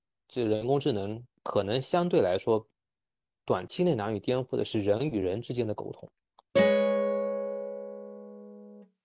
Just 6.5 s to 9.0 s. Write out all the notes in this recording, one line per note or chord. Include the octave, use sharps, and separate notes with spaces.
G#3 B4 C#5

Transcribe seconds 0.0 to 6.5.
这人工智能可能相对来说短期内难以颠覆的是人与人之间的沟通，